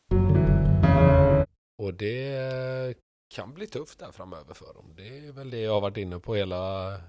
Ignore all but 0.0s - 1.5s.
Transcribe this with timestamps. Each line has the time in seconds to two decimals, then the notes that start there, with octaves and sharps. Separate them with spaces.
0.11 F#1 F#3
0.29 D3
0.35 E3
0.47 F#1
0.65 F#1
0.83 E2 C#3
0.97 E2 C#3
1.07 D3
1.18 D3
1.30 E3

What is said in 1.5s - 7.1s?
Och det kan bli tufft där framöver för dem. Det är väl det jag har varit inne på hela